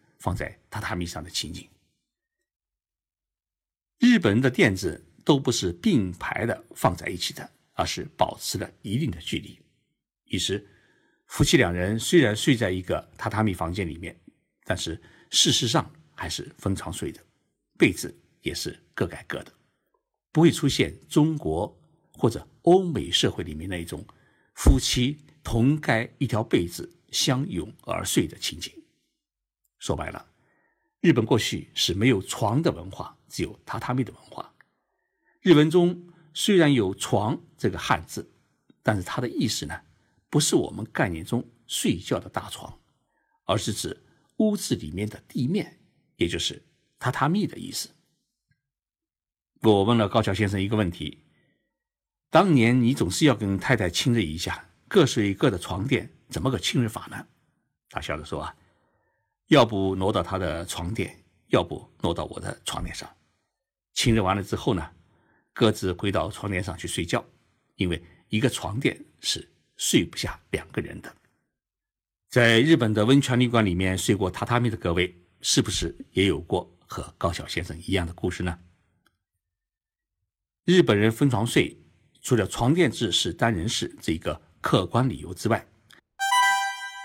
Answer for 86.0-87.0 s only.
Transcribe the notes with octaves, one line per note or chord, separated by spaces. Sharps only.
G5
B5
G5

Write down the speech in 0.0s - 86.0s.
放在榻榻米上的情景。日本人的垫子都不是并排的放在一起的，而是保持了一定的距离。于是，夫妻两人虽然睡在一个榻榻米房间里面，但是事实上还是分床睡的，被子也是各盖各的，不会出现中国或者欧美社会里面那一种夫妻同盖一条被子相拥而睡的情景。说白了，日本过去是没有床的文化，只有榻榻米的文化。日文中虽然有“床”这个汉字，但是它的意思呢，不是我们概念中睡觉的大床，而是指屋子里面的地面，也就是榻榻米的意思。我问了高桥先生一个问题：当年你总是要跟太太亲热一下，各睡各的床垫，怎么个亲热法呢？他笑着说：“啊。”要不挪到他的床垫，要不挪到我的床垫上。亲热完了之后呢，各自回到床垫上去睡觉，因为一个床垫是睡不下两个人的。在日本的温泉旅馆里面睡过榻榻米的各位，是不是也有过和高晓先生一样的故事呢？日本人分床睡，除了床垫制是单人式这个客观理由之外，